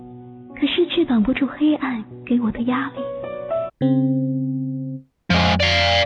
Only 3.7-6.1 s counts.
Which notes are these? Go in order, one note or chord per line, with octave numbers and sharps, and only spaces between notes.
C#3 C4
F2 F3 G#3
D5 F5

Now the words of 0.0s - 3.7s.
可是却挡不住黑暗给我的压力。